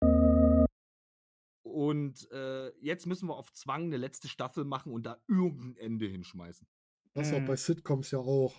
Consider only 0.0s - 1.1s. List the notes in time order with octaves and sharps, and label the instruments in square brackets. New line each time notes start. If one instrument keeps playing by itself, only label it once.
[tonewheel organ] D#2 A#3 C4 D#5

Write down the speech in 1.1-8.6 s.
Und äh, jetzt müssen wir auf Zwang eine letzte Staffel machen und da irgendein Ende hinschmeißen. Das mhm. auch bei Sitcoms ja auch.